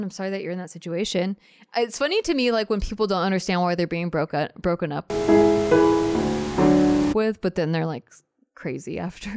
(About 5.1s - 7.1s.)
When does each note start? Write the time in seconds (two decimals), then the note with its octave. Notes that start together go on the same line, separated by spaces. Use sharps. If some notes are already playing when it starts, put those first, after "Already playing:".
Already playing: G#2 E3 E4 G#4
5.28 G#2 E4 G#4
5.71 E3 G#4 B4
6.14 D2
6.58 D3 F#3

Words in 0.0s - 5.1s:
I'm sorry that you're in that situation. It's funny to me, like when people don't understand why they're being broken broken up